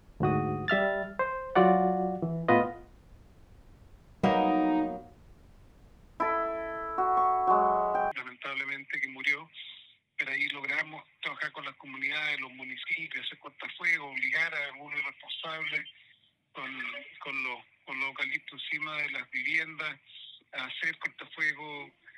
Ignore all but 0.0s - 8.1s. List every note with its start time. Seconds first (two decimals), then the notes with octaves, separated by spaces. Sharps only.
0.20 D2 G#2 F#4 D#6
0.68 G3 E5 F6 A6
1.19 C5
1.55 F#3 F4 F#4 D5 F#5
2.22 E3
2.48 A2 B3 F4 B4 D#5
4.23 F#3 G3 A#3 B3 D#4
6.20 E4 A4
6.98 F#4
7.17 C#6
7.47 F#3 G#3
7.95 G5